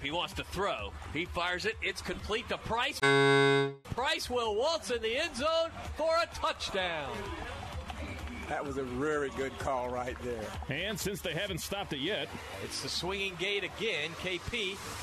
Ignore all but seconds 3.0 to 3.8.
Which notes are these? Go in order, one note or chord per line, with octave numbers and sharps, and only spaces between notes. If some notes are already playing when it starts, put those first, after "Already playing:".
C#3